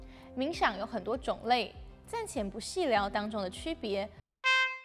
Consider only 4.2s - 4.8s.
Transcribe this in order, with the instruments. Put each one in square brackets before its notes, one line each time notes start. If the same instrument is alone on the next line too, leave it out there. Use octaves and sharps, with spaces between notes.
[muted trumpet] C5